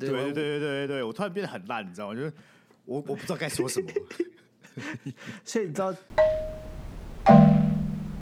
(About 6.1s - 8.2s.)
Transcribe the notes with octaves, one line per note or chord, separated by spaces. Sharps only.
D#5
D#3 G3 A3 D5 E5 G5